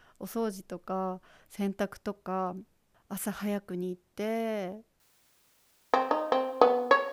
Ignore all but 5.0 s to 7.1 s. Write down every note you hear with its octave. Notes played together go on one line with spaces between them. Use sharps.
C4
D#4
C4
B3
C#5